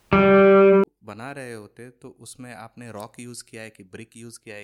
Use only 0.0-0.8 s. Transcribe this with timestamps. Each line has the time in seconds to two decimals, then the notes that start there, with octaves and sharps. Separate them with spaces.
0.13 G3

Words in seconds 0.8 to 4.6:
बना रहे होते तो उसमें आपने रॉक यूज़ किया है कि ब्रिक यूज़ किया है